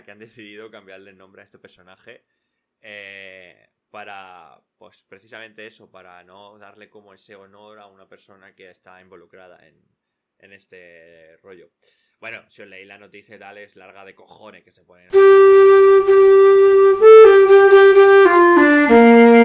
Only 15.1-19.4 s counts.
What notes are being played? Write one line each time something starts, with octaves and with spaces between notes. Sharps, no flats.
G4
G4
A4
G4
G4
G4
G4
F4
D4
A#3